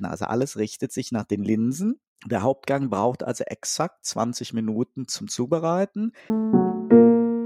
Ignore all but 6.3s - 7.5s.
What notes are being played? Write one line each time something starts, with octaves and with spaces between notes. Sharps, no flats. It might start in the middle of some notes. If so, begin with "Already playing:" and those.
Already playing: A3
F#3
A#2 A#3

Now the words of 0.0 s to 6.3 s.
Also alles richtet sich nach den Linsen. Der Hauptgang braucht also exakt 20 Minuten zum Zubereiten